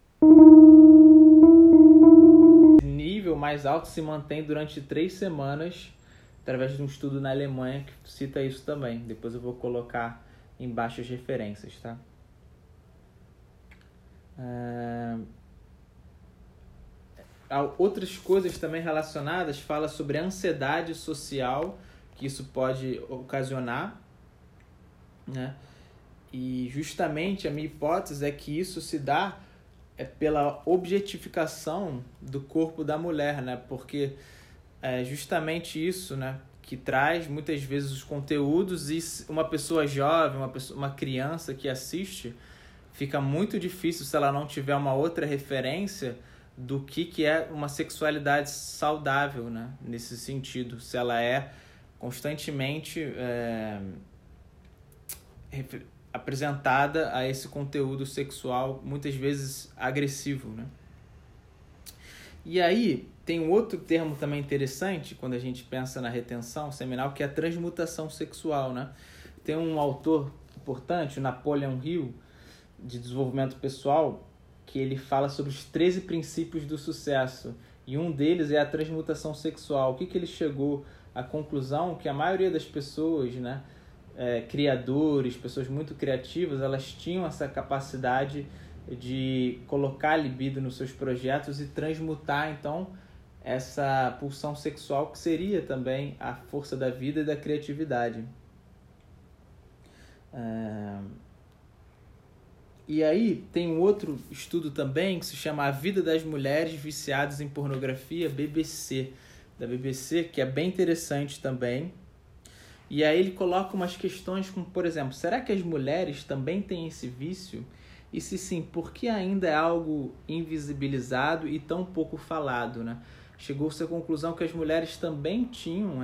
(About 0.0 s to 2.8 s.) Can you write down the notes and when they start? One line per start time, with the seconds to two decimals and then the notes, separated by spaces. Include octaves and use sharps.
0.22 D#4
0.31 E4
0.38 D#4
1.43 E4
1.73 D#4
2.03 E4
2.23 F4
2.43 E4
2.63 D#4